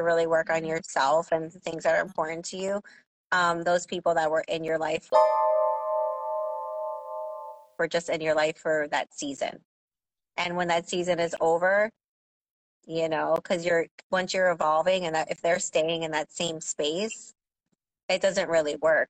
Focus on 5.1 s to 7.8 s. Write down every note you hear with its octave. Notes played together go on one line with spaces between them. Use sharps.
C5 D5 D#5 A5 C6 D6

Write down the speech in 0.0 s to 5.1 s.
really work on yourself and things that are important to you, um, those people that were in your life